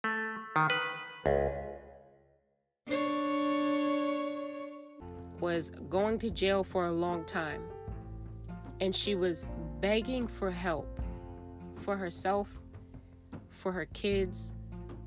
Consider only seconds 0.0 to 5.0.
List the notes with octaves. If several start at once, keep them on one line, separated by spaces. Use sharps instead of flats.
A3
D#3
B4
C#2
D4 C#5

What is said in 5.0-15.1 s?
was going to jail for a long time. And she was begging for help for herself, for her kids,